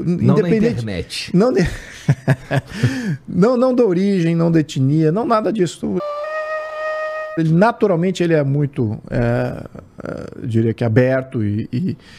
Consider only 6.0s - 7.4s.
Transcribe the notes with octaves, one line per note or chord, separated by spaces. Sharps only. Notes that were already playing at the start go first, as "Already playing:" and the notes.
Already playing: D5
D#5
D#5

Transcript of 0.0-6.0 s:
independente, na internet. Não, de, não, não da origem, não da etnia, não nada disso.